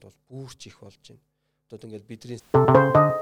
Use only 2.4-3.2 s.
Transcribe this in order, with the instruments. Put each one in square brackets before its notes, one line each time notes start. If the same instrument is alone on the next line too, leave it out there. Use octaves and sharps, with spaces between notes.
[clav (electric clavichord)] C3 [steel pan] A4
[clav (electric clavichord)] C3
[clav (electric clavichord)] C#3 [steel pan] C5
[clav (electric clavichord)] D3 [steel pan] D#5